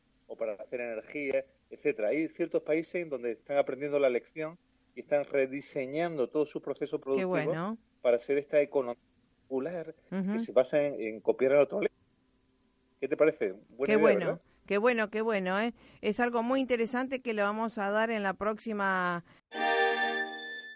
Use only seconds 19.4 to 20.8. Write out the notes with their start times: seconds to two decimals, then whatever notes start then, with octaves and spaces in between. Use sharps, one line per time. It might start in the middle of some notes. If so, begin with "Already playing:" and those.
19.55 A#3 D#4 G4 A6
20.27 A6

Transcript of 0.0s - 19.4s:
o para hacer energía, etcétera. Hay ciertos países en donde están aprendiendo la lección y están rediseñando todo su proceso productivo para hacer esta economía popular que se basa en, copiar a la naturaleza. ¿Qué te parece? Qué bueno. Qué bueno, qué bueno. ¿eh? Es algo muy interesante que le vamos a dar en la próxima